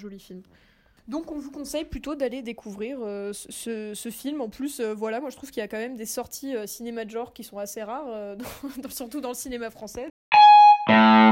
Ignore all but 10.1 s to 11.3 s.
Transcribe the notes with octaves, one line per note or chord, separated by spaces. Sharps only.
G#5
A2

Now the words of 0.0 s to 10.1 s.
joli film. Donc on vous conseille plutôt d'aller découvrir euh, ce, ce film. En plus, euh, voilà, moi je trouve qu'il y a quand même des sorties euh, cinéma de genre qui sont assez rares, euh, dans- dans- surtout dans le cinéma français.